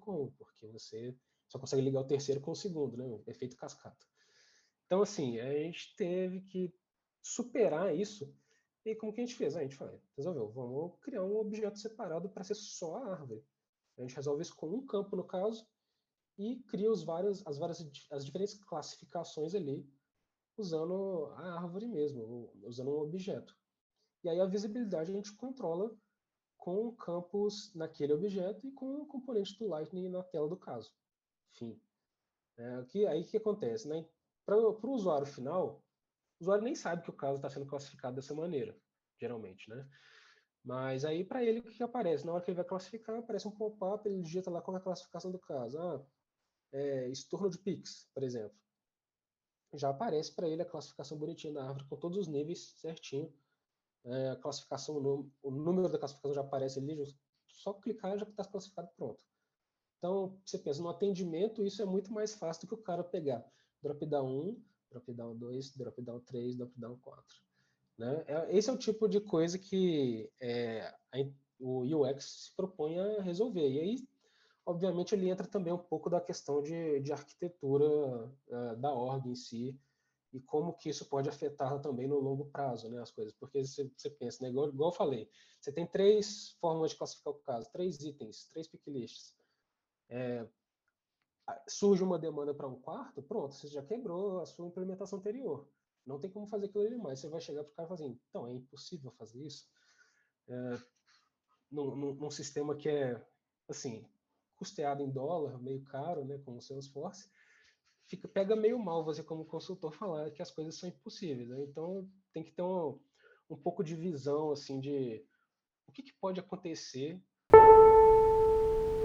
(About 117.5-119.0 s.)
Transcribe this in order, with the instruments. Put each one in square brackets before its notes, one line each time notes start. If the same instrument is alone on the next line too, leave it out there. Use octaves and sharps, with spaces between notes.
[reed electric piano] A4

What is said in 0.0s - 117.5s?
como, porque você só consegue ligar o terceiro com o segundo, né? Efeito cascata. Então, assim, a gente teve que superar isso. E como que a gente fez? A gente falou, resolveu, vamos criar um objeto separado para ser só a árvore. A gente resolve isso com um campo, no caso, e cria os vários, as várias as diferentes classificações ali, usando a árvore mesmo, usando um objeto. E aí a visibilidade a gente controla com campos naquele objeto e com o componente do Lightning na tela do caso. Enfim. É, aqui, aí o que acontece? Né? Para o usuário final, o usuário nem sabe que o caso está sendo classificado dessa maneira, geralmente. Né? Mas aí, para ele, o que, que, aparece? Na hora que ele vai classificar, aparece um pop-up, ele digita lá qual é a classificação do caso. Ah, é, estorno de Pix, por exemplo. Já aparece para ele a classificação bonitinha da árvore, com todos os níveis certinho. É, a classificação, o número da classificação já aparece ali, só clicar já está classificado pronto. Então, você pensa, no atendimento, isso é muito mais fácil do que o cara pegar drop-down 1, drop-down 2, drop-down 3, drop-down 4. Né? É, esse é o tipo de coisa que é, o UX se propõe a resolver. E aí, obviamente, ele entra também um pouco da questão de, de arquitetura uh, da org em si, e como que isso pode afetar também no longo prazo, né, as coisas. Porque você, você pensa, né, igual, igual eu falei, você tem três formas de classificar o caso, três itens, três picklists. É, surge uma demanda para um quarto, pronto, você já quebrou a sua implementação anterior. Não tem como fazer aquilo ali mais. Você vai chegar para o cara e falar assim, então, é impossível fazer isso? É, num, num, num, sistema que é, assim, custeado em dólar, meio caro, né, como o Salesforce, fica, pega meio mal você como consultor falar que as coisas são impossíveis. Né? Então, tem que ter um, um pouco de visão, assim, de o que, que pode acontecer